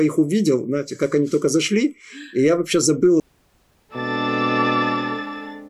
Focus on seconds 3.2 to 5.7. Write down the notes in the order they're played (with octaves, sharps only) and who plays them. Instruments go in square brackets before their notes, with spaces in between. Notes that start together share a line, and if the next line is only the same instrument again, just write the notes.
[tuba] B2 [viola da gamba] G#3 C4 D4 [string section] A4 A6 [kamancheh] D6 E6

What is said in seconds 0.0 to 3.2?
их увидел, знаете, как они только зашли. И я вообще забыл